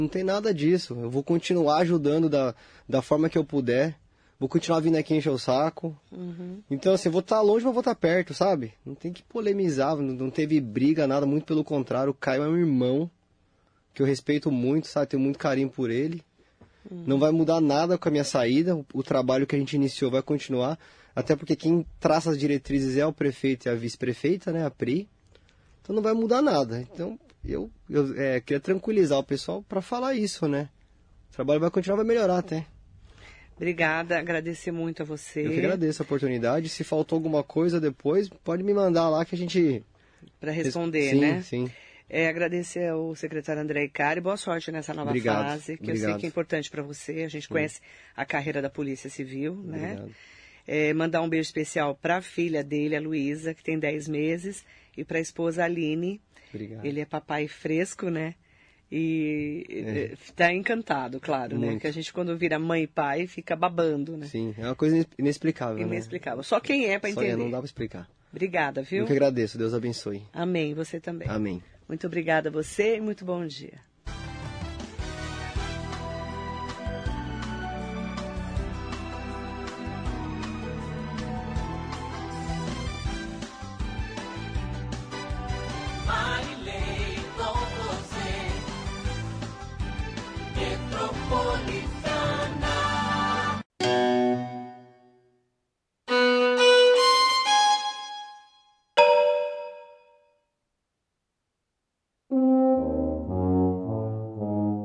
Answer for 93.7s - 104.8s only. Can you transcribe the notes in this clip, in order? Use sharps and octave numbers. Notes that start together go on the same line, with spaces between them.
B2 F#4
B3
B4
C6
G#5
B4 D5 A#5 D#7
C4
D#2
F#2
A2
G#2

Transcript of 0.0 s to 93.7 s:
Não tem nada disso. Eu vou continuar ajudando da, da forma que eu puder. Vou continuar vindo aqui encher o saco. Então, assim, vou estar longe, mas vou estar perto, sabe? Não tem que polemizar, não, não teve briga, nada, muito pelo contrário. O Caio é um irmão que eu respeito muito, sabe? Tenho muito carinho por ele. Não vai mudar nada com a minha saída, o, o trabalho que a gente iniciou vai continuar, até porque quem traça as diretrizes é o prefeito e a vice-prefeita, né, a Pri. Então não vai mudar nada. Então eu, eu é, queria tranquilizar o pessoal para falar isso, né? O trabalho vai continuar, vai melhorar até. Obrigada, agradecer muito a você. Eu que agradeço a oportunidade. Se faltou alguma coisa depois, pode me mandar lá que a gente. Para responder, sim, né? Sim, É, agradecer ao secretário André Icari, boa sorte nessa nova Obrigado, fase, que eu sei obrigado. que é importante para você. A gente conhece a carreira da Polícia Civil, né? Obrigado. É, mandar um beijo especial para a filha dele, a Luísa, que tem 10 meses, e para a esposa Aline. Obrigado. Ele é papai fresco, né? E está encantado, claro, né? É. Muito. Que a gente, quando vira mãe e pai, fica babando, né? Sim, é uma coisa ines- inexplicável. né? Inexplicável. Só quem é para Só é, entender. não dá pra explicar. Obrigada, viu? Eu que agradeço, Deus abençoe. Amém, você também. Amém. Muito obrigada a você e muito bom dia.